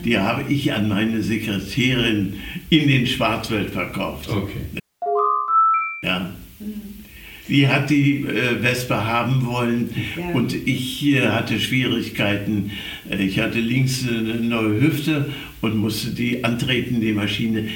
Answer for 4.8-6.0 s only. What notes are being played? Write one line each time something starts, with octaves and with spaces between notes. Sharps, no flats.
G#4 F5
C6 D6 D#6
E6
D7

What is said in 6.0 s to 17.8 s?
Ja. Die hat die äh, Vespa haben wollen ja. und ich äh, hatte Schwierigkeiten. Äh, ich hatte links eine neue Hüfte und musste die antreten, die Maschine.